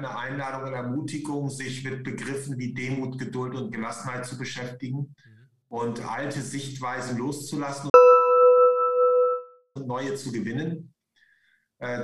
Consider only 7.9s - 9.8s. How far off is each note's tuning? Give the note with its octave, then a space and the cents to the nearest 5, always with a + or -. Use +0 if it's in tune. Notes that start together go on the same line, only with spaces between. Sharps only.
B4 +10 E6 +0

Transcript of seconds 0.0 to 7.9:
eine Einladung und Ermutigung, sich mit Begriffen wie Demut, Geduld und Gelassenheit zu beschäftigen mhm. und alte Sichtweisen loszulassen